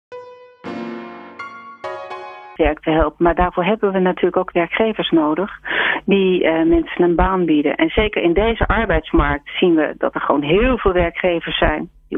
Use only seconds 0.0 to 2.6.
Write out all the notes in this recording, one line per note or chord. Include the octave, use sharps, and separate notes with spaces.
B4
F#2 E3 A#3 C4 D4 F4
C#6 F6 C7
F#4 C#5 D#5 G#5 B5 C#6
F#4 F#5 G#5 C6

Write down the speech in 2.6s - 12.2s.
werk te helpen. Maar daarvoor hebben we natuurlijk ook werkgevers nodig die eh, mensen een baan bieden. En zeker in deze arbeidsmarkt zien we dat er gewoon heel veel werkgevers zijn die